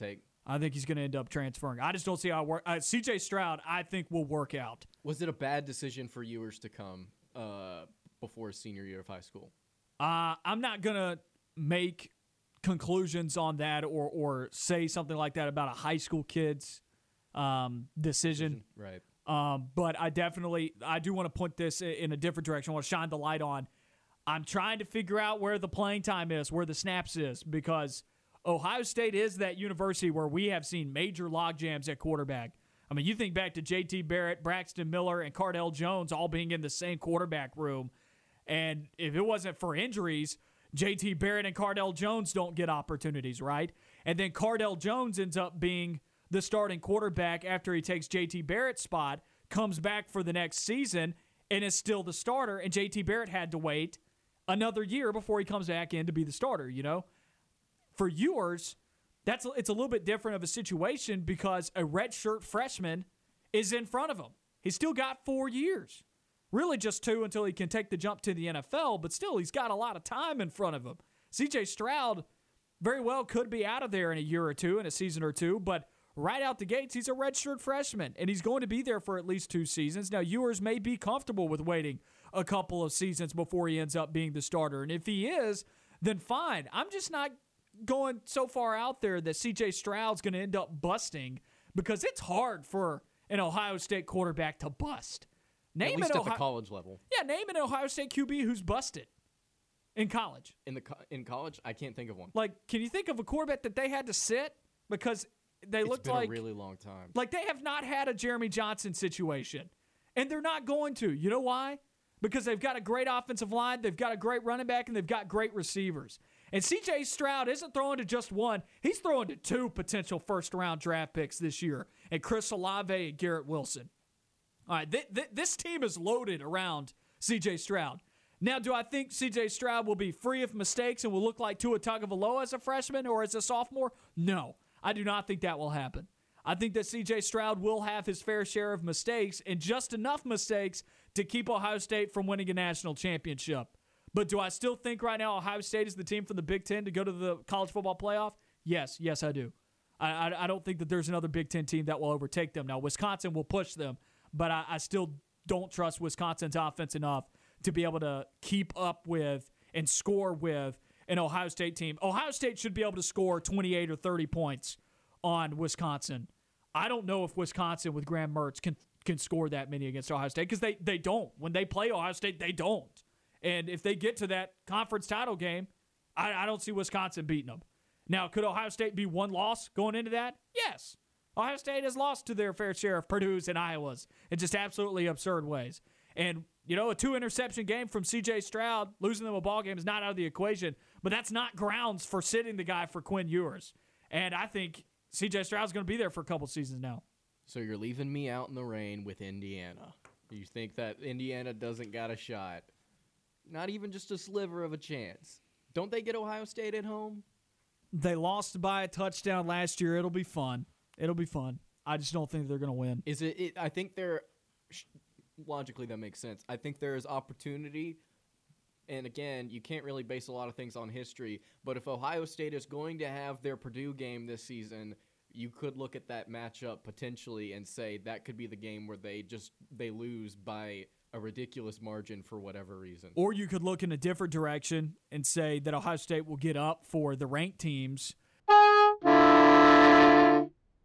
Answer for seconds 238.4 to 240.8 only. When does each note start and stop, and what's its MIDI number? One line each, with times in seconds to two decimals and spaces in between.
238.50 238.88 68
238.50 238.88 80
239.04 240.41 50
239.04 240.41 64
239.04 240.41 65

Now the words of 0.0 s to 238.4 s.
take. I think he's going to end up transferring. I just don't see how it work. Uh, CJ Stroud, I think, will work out. Was it a bad decision for Ewers to come uh, before his senior year of high school? Uh, I'm not going to make conclusions on that or, or say something like that about a high school kid's um, decision. Right. Um, but I definitely I do want to point this in a different direction. I want to shine the light on. I'm trying to figure out where the playing time is, where the snaps is, because Ohio State is that university where we have seen major log jams at quarterback. I mean, you think back to J.T. Barrett, Braxton Miller, and Cardale Jones all being in the same quarterback room, and if it wasn't for injuries, J.T. Barrett and Cardale Jones don't get opportunities, right? And then Cardale Jones ends up being the starting quarterback after he takes JT Barrett's spot, comes back for the next season, and is still the starter. And JT Barrett had to wait another year before he comes back in to be the starter, you know? For Ewers, that's it's a little bit different of a situation because a redshirt freshman is in front of him. He's still got four years. Really just two until he can take the jump to the NFL, but still he's got a lot of time in front of him. CJ Stroud very well could be out of there in a year or two, in a season or two, but right out the gates, he's a redshirt freshman, and he's going to be there for at least two seasons. Now, Ewers may be comfortable with waiting a couple of seasons before he ends up being the starter, and if he is, then fine. I'm just not going so far out there that CJ Stroud's going to end up busting because it's hard for an Ohio State quarterback to bust. Name At least at Ohio- the college level. yeah, name an Ohio State QB who's busted in college. In the co- in college, I can't think of one. Like, can you think of a quarterback that they had to sit because they It's looked been like a really long time. like they have not had a Jeremy Johnson situation. And they're not going to. You know why? Because they've got a great offensive line, they've got a great running back, and they've got great receivers. And CJ Stroud isn't throwing to just one, he's throwing to two potential first round draft picks this year, and Chris Olave and Garrett Wilson. All right, th- th- this team is loaded around CJ Stroud. Now, do I think CJ Stroud will be free of mistakes and will look like Tua Tagovailoa as a freshman or as a sophomore? No, I do not think that will happen. I think that CJ Stroud will have his fair share of mistakes and just enough mistakes to keep Ohio State from winning a national championship. But do I still think right now Ohio State is the team from the Big Ten to go to the college football playoff? Yes, yes, I do. I, I, I don't think that there's another Big Ten team that will overtake them. Now, Wisconsin will push them, but I, I still don't trust Wisconsin's offense enough to be able to keep up with and score with an Ohio State team. Ohio State should be able to score 28 or 30 points on Wisconsin. I don't know if Wisconsin with Graham Mertz can can score that many against Ohio State because they they don't. When they play Ohio State, they don't. And if they get to that conference title game, I, I don't see Wisconsin beating them. Now, could Ohio State be one loss going into that? Yes. Ohio State has lost to their fair share of Purdue's and Iowa's in just absolutely absurd ways. And you know, a two interception game from CJ Stroud, losing them a ball game is not out of the equation, but that's not grounds for sitting the guy for Quinn Ewers. And I think CJ Stroud's going to be there for a couple seasons now. So you're leaving me out in the rain with Indiana. You think that Indiana doesn't got a shot? Not even just a sliver of a chance. Don't they get Ohio State at home? They lost by a touchdown last year. It'll be fun. It'll be fun. I just don't think they're going to win. Is it, it? I think there. Logically, that makes sense. I think there is opportunity, and again, you can't really base a lot of things on history. But if Ohio State is going to have their Purdue game this season, you could look at that matchup potentially and say that could be the game where they just they lose by a ridiculous margin for whatever reason. Or you could look in a different direction and say that Ohio State will get up for the ranked teams,